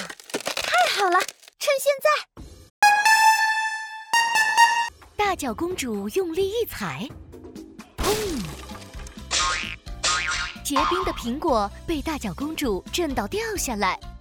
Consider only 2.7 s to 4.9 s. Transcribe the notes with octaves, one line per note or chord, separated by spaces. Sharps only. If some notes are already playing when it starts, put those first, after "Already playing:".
G#5
A5
A#5
A5
A#5